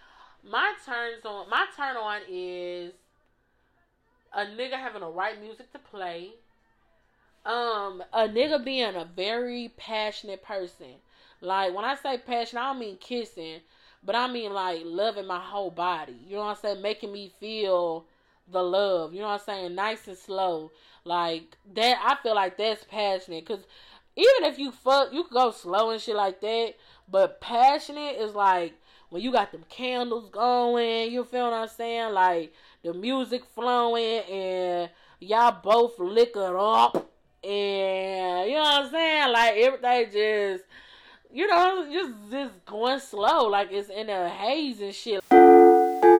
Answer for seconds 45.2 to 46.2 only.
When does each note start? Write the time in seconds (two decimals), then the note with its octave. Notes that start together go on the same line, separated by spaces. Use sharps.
45.31 C#4 F4 A4 F#5
46.03 F4 A4 G#5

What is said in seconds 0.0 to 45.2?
My turns on my turn on is a nigga having the right music to play. Um, a nigga being a very passionate person. Like when I say passion, I don't mean kissing, but I mean like loving my whole body. You know what I'm saying? Making me feel the love. You know what I'm saying? Nice and slow. Like that I feel like that's passionate cuz even if you fuck, you go slow and shit like that. But passionate is like when you got them candles going. You feel what I'm saying? Like the music flowing and y'all both liquor up and you know what I'm saying? Like everything just you know, just just going slow, like it's in a haze and shit.